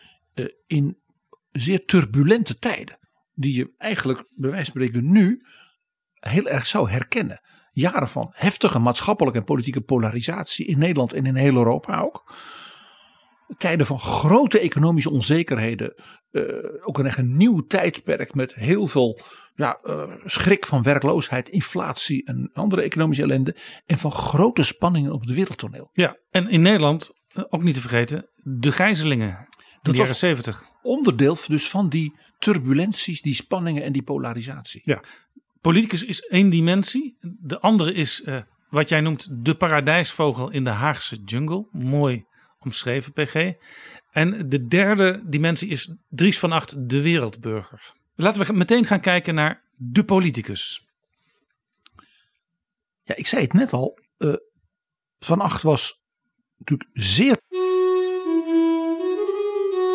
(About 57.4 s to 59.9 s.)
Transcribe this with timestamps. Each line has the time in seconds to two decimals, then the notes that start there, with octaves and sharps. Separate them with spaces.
57.52 F#4
58.24 E4
58.43 E4
58.98 F#4
59.16 G#4
59.25 G4
59.33 G#4
59.53 G4
59.70 F#4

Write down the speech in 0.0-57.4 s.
uh, in zeer turbulente tijden. Die je eigenlijk, bij wijze van spreken, nu heel erg zou herkennen. Jaren van heftige maatschappelijke en politieke polarisatie in Nederland en in heel Europa ook. Tijden van grote economische onzekerheden. Uh, ook een echt een nieuw tijdperk met heel veel ja, uh, schrik van werkloosheid, inflatie en andere economische ellende. En van grote spanningen op het wereldtoneel. Ja, en in Nederland, uh, ook niet te vergeten, de gijzelingen in Dat de jaren zeventig. Onderdeel dus van die turbulenties, die spanningen en die polarisatie. Ja, politicus is één dimensie. De andere is uh, wat jij noemt de paradijsvogel in de Haagse jungle. Mooi omschreven, PG. En de derde dimensie is Dries van Acht, de wereldburger. Laten we meteen gaan kijken naar de politicus. Ja, ik zei het net al. Uh, van Acht was natuurlijk zeer